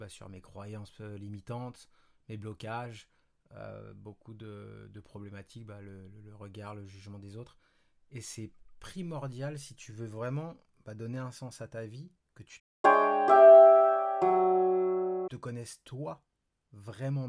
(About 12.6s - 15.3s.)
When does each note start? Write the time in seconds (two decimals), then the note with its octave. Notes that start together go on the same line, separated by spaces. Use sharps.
12.84 G#3 D4 C#5 G5
13.28 G4 E5 G5
14.22 F#3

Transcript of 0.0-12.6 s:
bah, sur mes croyances euh, limitantes, mes blocages, euh, beaucoup de, problématiques, bah, le, regard, le jugement des autres. Et c'est primordial si tu veux vraiment bah, donner un sens à ta vie, que tu